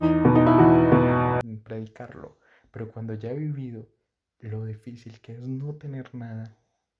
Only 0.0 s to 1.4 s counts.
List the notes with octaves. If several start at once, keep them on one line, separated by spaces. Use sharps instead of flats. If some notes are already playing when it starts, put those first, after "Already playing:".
Already playing: E2 D#4
B2
D#4
E4
E2 F#4
B2